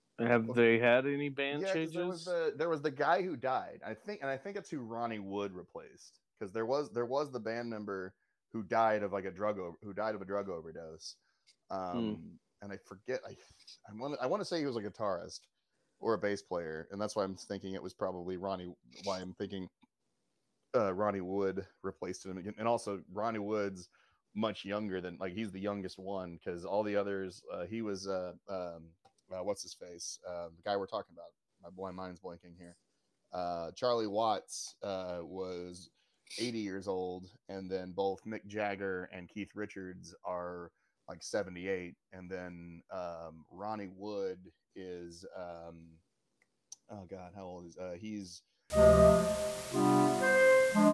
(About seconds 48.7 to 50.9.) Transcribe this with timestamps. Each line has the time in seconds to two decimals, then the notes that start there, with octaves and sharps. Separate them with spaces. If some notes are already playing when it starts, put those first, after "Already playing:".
48.71 D2 C3 F3 G#3 D#5
49.71 C3 G3 B3 D4 F4
50.22 C5
50.72 F3 G#3 D4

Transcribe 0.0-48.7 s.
Have they had any band Yeah, changes? there was the there was the guy who died. I think, and I think it's who Ronnie Wood replaced because there was there was the band member who died of like a drug over, who died of a drug overdose. Um, Hmm. and I forget. I I want I want to say he was a guitarist, or a bass player, and that's why I'm thinking it was probably Ronnie. Why I'm thinking uh, Ronnie Wood replaced him again, and also Ronnie Wood's much younger than like he's the youngest one because all the others uh, he was uh, um, uh, what's his face uh, the guy we're talking about. My boy, mind's blanking here. Uh, Charlie Watts uh, was 80 years old, and then both Mick Jagger and Keith Richards are like 78, and then um, Ronnie Wood is um, oh god, how old is uh, he's